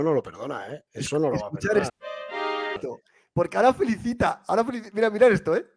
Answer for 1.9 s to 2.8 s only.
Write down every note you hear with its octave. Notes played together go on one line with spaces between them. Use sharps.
C5 D5 D#5
D#4 G4 G#4 D#5 F5 A#5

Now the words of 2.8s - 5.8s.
esto, porque ahora felicita, ahora felici- mira, mirar esto, ¿eh?